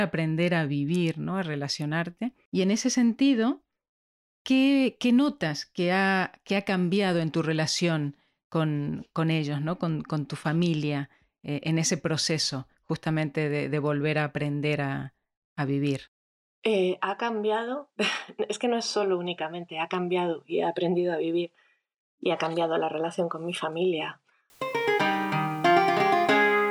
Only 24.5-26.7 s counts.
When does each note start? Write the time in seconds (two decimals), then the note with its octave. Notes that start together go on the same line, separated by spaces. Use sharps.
24.61 C5
24.75 A#4
24.87 G#4
24.99 G3 D#4 G4
25.32 D#3
25.64 F3 F4
25.76 G4
25.88 F4
25.97 G#3 G4
26.12 F4
26.29 G#3 C#4 G#4